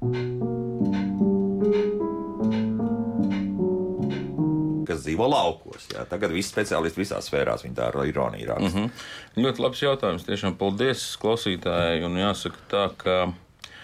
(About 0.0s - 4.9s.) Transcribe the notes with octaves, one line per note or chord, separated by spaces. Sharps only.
B2
A#3
G2
G3
G#3
E4
A2
A#3
G2
F#3
C#2
D#3